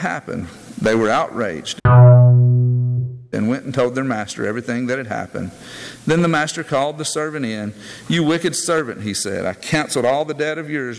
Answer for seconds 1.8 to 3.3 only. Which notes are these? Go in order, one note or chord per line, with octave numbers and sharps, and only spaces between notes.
B2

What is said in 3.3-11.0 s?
and went and told their master everything that had happened. Then the master called the servant in. You wicked servant, he said, I canceled all the debt of yours